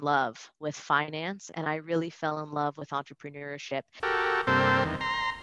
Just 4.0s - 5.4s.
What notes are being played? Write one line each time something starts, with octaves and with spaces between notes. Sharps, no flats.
F#4 G4 A4 A#4
G2 C3 A#3 C4 A4 C5
E2 D#3
A#5 C6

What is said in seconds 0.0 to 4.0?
love with finance and I really fell in love with entrepreneurship.